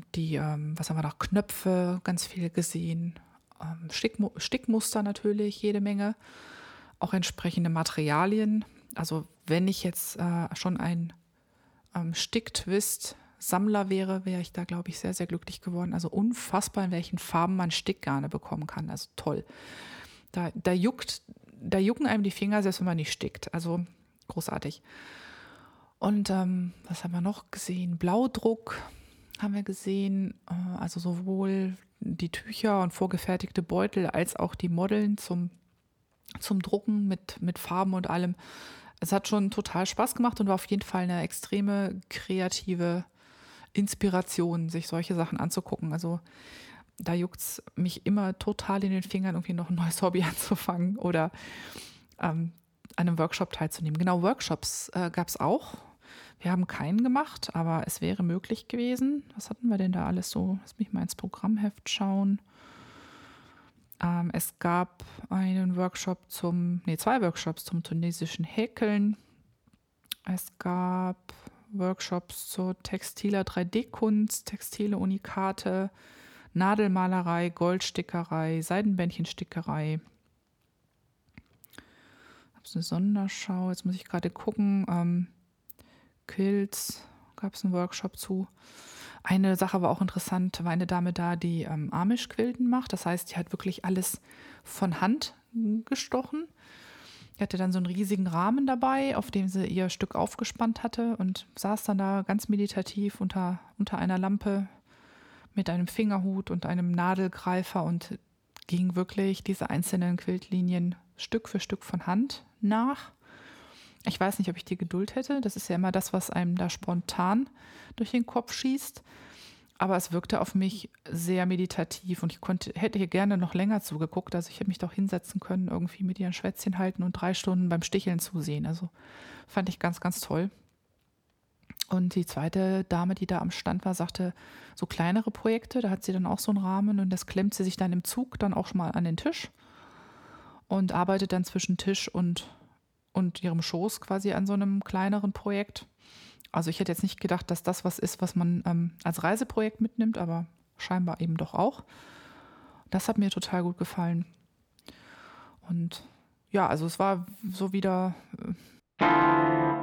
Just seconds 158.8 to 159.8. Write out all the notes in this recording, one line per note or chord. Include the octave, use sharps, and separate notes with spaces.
D2 E3 F3 B3 C4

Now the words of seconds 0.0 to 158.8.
die, ähm, was haben wir noch, Knöpfe, ganz viel gesehen. Ähm, Stickmu Stickmuster natürlich, jede Menge auch entsprechende Materialien. Also wenn ich jetzt äh, schon ein ähm, Sticktwist Sammler wäre, wäre ich da, glaube ich, sehr, sehr glücklich geworden. Also unfassbar, in welchen Farben man Stickgarne bekommen kann. Also toll. Da, da juckt, da jucken einem die Finger, selbst wenn man nicht stickt. Also großartig. Und ähm, was haben wir noch gesehen? Blaudruck haben wir gesehen, äh, also sowohl die Tücher und vorgefertigte Beutel als auch die Modeln zum, zum Drucken mit, mit Farben und allem. Es hat schon total Spaß gemacht und war auf jeden Fall eine extreme kreative Inspiration, sich solche Sachen anzugucken. Also da juckt's mich immer total in den Fingern, irgendwie noch ein neues Hobby anzufangen oder ähm, an einem Workshop teilzunehmen. Genau, Workshops äh, gab es auch. Wir haben keinen gemacht, aber es wäre möglich gewesen. Was hatten wir denn da alles so? Lass mich mal ins Programmheft schauen. Ähm, es gab einen Workshop zum, nee, zwei Workshops zum tunesischen Häkeln. Es gab Workshops zur textiler 3D-Kunst, textile Unikate, Nadelmalerei, Goldstickerei, Seidenbändchenstickerei. Gab es eine Sonderschau, jetzt muss ich gerade gucken. Ähm, Quilts gab es einen Workshop zu. Eine Sache war auch interessant, war eine Dame da, die ähm, Amish-Quilten macht. Das heißt, die hat wirklich alles von Hand gestochen. Die hatte dann so einen riesigen Rahmen dabei, auf dem sie ihr Stück aufgespannt hatte und saß dann da ganz meditativ unter, unter einer Lampe mit einem Fingerhut und einem Nadelgreifer und ging wirklich diese einzelnen Quiltlinien Stück für Stück von Hand nach. Ich weiß nicht, ob ich die Geduld hätte. Das ist ja immer das, was einem da spontan durch den Kopf schießt. Aber es wirkte auf mich sehr meditativ und ich konnte, hätte hier gerne noch länger zugeguckt. Also ich hätte mich doch hinsetzen können, irgendwie mit ihren Schwätzchen halten und drei Stunden beim Sticheln zusehen. Also fand ich ganz, ganz toll. Und die zweite Dame, die da am Stand war, sagte, so kleinere Projekte, da hat sie dann auch so einen Rahmen und das klemmt sie sich dann im Zug dann auch schon mal an den Tisch und arbeitet dann zwischen Tisch und, und ihrem Schoß quasi an so einem kleineren Projekt. Also ich hätte jetzt nicht gedacht, dass das was ist, was man ähm, als Reiseprojekt mitnimmt, aber scheinbar eben doch auch. Das hat mir total gut gefallen. Und ja, also es war so wieder, äh,